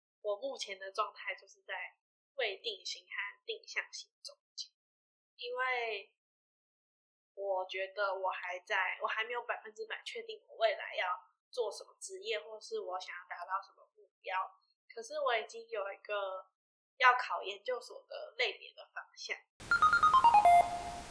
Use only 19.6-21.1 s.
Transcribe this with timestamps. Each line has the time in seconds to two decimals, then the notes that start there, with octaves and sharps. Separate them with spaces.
19.71 F6
19.82 D#6
19.93 F6
20.03 D#6
20.14 C6
20.24 A#5
20.34 G#5
20.45 F5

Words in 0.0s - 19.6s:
我目前的状态就是在未定型和定向型中间，因为我觉得我还在我还没有百分之百确定我未来要做什么职业，或是我想要达到什么目。标，可是我已经有一个要考研究所的类别的方向，